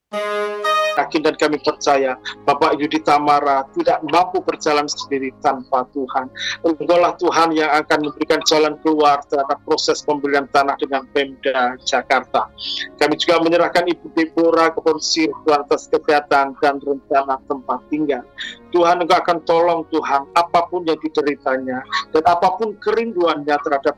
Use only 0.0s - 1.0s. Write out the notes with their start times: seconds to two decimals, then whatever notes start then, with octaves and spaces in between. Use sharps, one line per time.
0.13 G#3
0.64 D#5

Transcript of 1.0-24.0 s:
yakin dan kami percaya Bapak Yudi Tamara tidak mampu berjalan sendiri tanpa Tuhan. Engkaulah Tuhan yang akan memberikan jalan keluar terhadap proses pembelian tanah dengan Pemda Jakarta. Kami juga menyerahkan Ibu Deborah ke Sir Tuhan atas kesehatan dan rencana tempat tinggal. Tuhan Engkau akan tolong Tuhan apa pun yang dideritanya dan apa pun kerinduannya terhadap